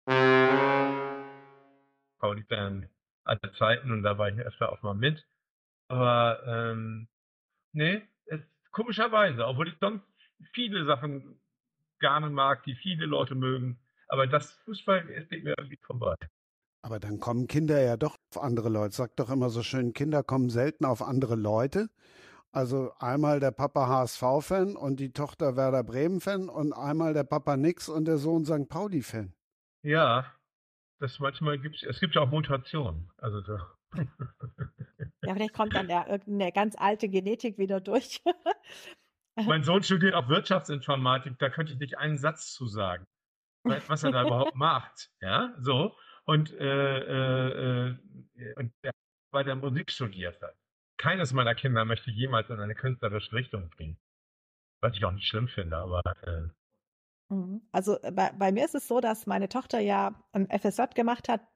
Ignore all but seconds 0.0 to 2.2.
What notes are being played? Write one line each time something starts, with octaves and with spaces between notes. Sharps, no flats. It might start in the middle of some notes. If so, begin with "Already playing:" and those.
C3
C#3